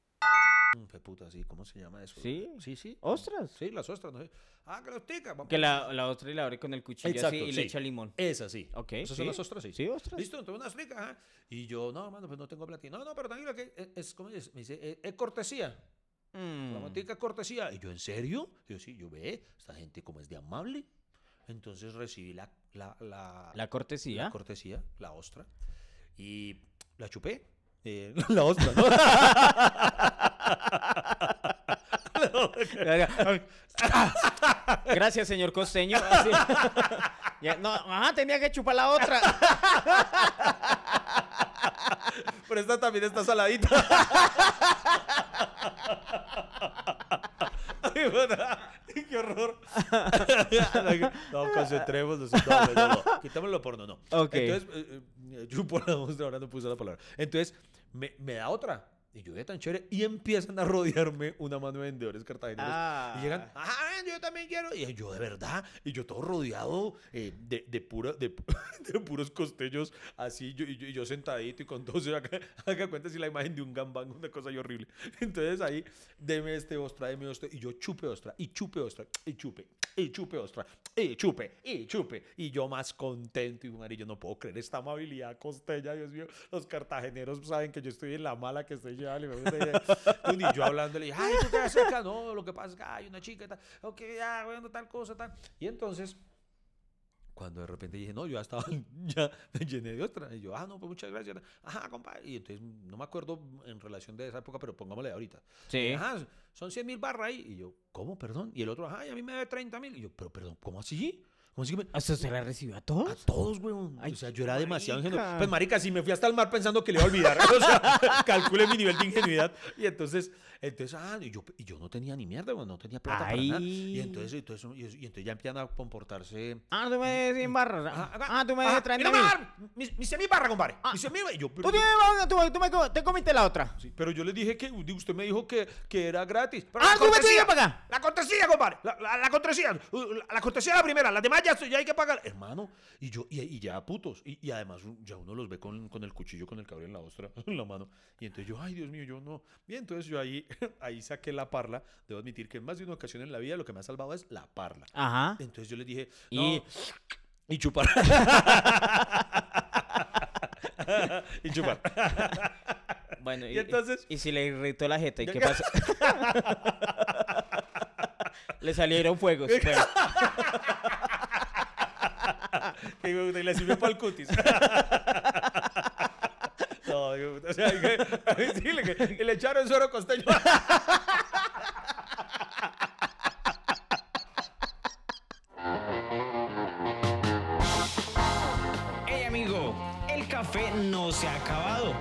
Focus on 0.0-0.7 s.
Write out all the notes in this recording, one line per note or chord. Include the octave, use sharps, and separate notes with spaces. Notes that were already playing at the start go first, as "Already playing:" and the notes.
A5 D#6 F#6 B6
C#7
B6